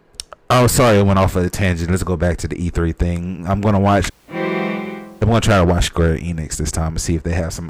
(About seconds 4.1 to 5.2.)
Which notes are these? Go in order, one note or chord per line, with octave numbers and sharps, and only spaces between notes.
E3 F#3 G#3 F#4 G4 C5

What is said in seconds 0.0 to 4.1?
I'm sorry I went off of a tangent. Let's go back to the E3 thing. I'm gonna watch.